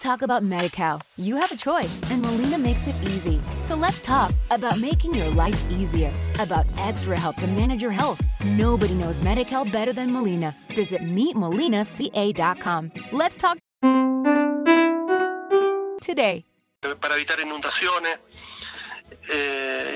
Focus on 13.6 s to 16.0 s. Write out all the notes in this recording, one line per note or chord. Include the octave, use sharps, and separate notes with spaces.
C4
D4
E4
F#4
G4